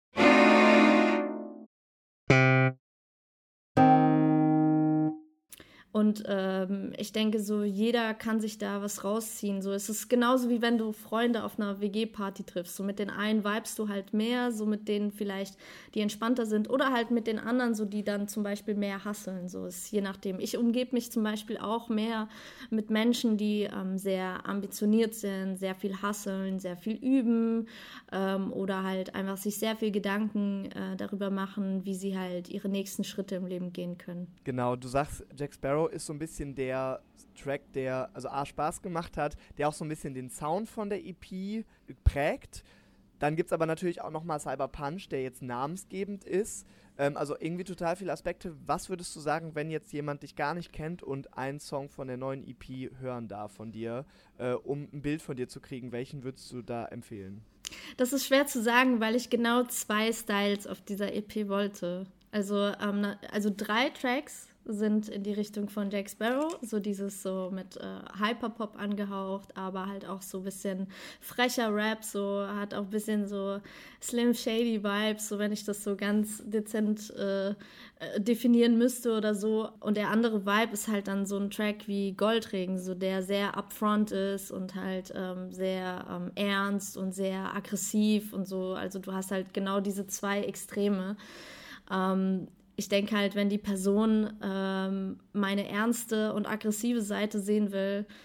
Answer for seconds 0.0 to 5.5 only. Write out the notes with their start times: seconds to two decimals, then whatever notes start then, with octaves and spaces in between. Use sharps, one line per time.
0.17 A3 C4 D4 D#4 F4 F#4
2.30 C3
3.77 D#3 C4